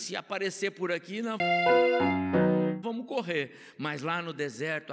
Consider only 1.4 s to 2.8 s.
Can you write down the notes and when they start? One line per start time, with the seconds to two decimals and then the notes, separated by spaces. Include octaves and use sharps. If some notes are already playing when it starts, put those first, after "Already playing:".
Already playing: F3 F5
1.66 B3 F4 B4
2.00 F#2
2.33 D#3 F#3 B3 D#4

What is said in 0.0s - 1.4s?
se aparecer por aqui nós